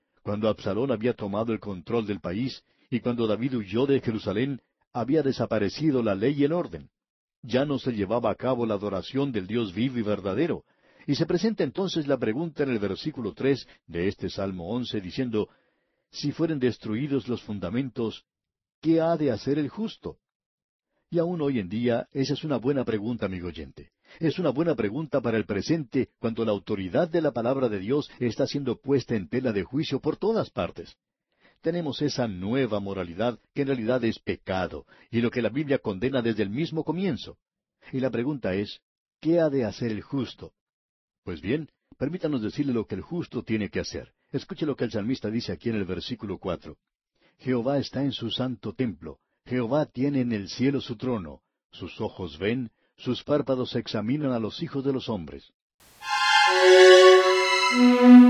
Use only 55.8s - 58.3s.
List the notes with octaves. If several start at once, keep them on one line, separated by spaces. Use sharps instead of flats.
G#5 A5 C6 F6 G6
F#4 C#5 F#6 G#6 A6 B6
B5 E6 C7
B3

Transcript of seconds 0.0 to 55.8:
Cuando Absalón había tomado el control del país y cuando David huyó de Jerusalén, había desaparecido la ley y el orden. ya no se llevaba a cabo la adoración del Dios vivo y verdadero. Y se presenta entonces la pregunta en el versículo tres de este Salmo once, diciendo, Si fueren destruidos los fundamentos, ¿qué ha de hacer el justo? Y aún hoy en día esa es una buena pregunta, amigo oyente. Es una buena pregunta para el presente cuando la autoridad de la palabra de Dios está siendo puesta en tela de juicio por todas partes. Tenemos esa nueva moralidad que en realidad es pecado y lo que la Biblia condena desde el mismo comienzo. Y la pregunta es, ¿qué ha de hacer el justo? Pues bien, permítanos decirle lo que el justo tiene que hacer. Escuche lo que el salmista dice aquí en el versículo cuatro. Jehová está en su santo templo, Jehová tiene en el cielo su trono, sus ojos ven, sus párpados examinan a los hijos de los hombres.